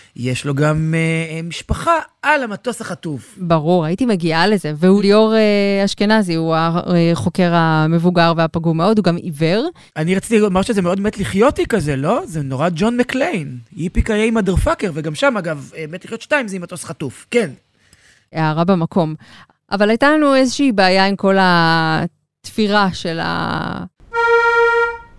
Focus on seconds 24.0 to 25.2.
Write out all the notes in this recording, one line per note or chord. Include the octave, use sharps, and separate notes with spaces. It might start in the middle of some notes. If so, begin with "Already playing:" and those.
A#4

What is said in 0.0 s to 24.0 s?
יש לו גם uh, משפחה על המטוס החטוף. ברור, הייתי מגיעה לזה. והוא ליאור uh, אשכנזי, הוא החוקר המבוגר והפגום מאוד, הוא גם עיוור. אני רציתי לומר שזה מאוד מת לחיותי כזה, לא? זה נורא ג'ון מקליין. איפי קיי מדר פאקר, וגם שם, אגב, מת לחיות שתיים זה עם מטוס חטוף. כן. הערה במקום. אבל הייתה לנו איזושהי בעיה עם כל התפירה של ה...